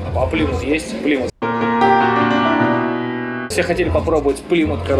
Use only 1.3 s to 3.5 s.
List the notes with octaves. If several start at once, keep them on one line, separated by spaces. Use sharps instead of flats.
A#2 A#4
A#2 A#4
A#2 G4
A#2 F#4
A#2 D4
D4
A#2 E4
B2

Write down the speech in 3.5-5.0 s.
Все хотели попробовать Плимут, короче.